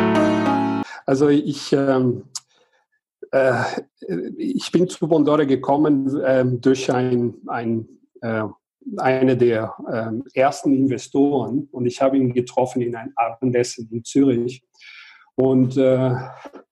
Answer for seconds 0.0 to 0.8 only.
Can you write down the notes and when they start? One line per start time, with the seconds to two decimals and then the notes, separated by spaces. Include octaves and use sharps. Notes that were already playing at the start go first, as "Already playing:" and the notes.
Already playing: A2 F#3 A3
0.15 D#4
0.46 C#4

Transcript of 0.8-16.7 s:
also ich, ähm, äh, ich bin zu Bondora gekommen ähm, durch ein, ein äh, eine der ähm, ersten Investoren und ich habe ihn getroffen in ein Abendessen in Zürich und äh,